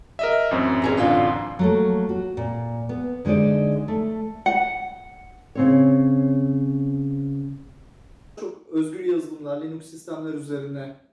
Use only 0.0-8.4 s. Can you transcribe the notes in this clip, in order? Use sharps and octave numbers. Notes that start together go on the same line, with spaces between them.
A#4 D#5 E5
A1 F#2 C4
C#4 G#4 A#5
A2 D3 F4
F#3 A3 A#3
F#4
A#2
B3
D3 G#3 D#4 C5 D5
A3
F#5
C#3 C4 C#5